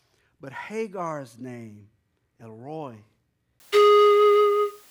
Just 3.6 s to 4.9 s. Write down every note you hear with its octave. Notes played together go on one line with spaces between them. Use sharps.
G#4